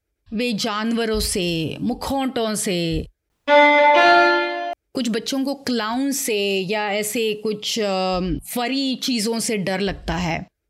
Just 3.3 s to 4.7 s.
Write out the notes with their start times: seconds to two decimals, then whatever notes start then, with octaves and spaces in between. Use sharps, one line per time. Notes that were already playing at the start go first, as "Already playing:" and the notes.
3.48 D4
3.94 F4